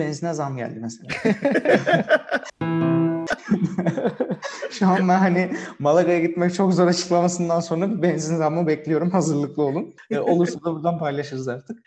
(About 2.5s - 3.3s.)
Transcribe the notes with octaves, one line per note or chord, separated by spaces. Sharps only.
E3
C3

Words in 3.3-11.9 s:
Şu an ben hani Malaga'ya gitmek çok zor açıklamasından sonra bir benzin zammı bekliyorum. Hazırlıklı olun. E, olursa da buradan paylaşırız artık.